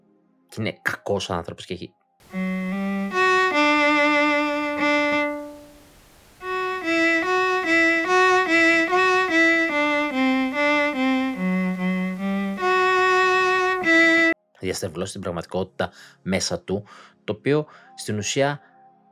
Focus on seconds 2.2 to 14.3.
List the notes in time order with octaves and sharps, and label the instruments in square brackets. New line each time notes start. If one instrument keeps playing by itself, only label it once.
[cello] F#3
G3
F#4
D4
D4
F#4
E4
F#4
E4
F#4
E4
F#4
E4
D4
C4
D4
C4
F#3
F#3
G3
F#4
E4